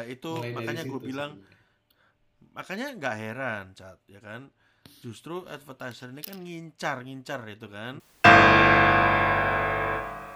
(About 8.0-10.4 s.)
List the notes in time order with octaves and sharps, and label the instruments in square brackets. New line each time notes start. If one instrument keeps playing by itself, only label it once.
[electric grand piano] G1 A2 F5 G6 E7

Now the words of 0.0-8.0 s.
itu Mulai makanya gue bilang sebenarnya. makanya nggak heran cat ya kan? Justru advertiser ini kan ngincar ngincar itu kan